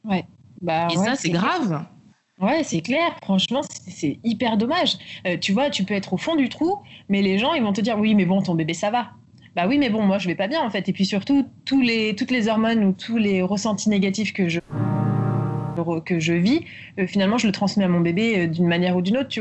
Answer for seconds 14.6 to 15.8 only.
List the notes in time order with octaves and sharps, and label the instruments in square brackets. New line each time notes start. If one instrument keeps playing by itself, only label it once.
[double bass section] A#2 D3 D#3 F#3 G3 A3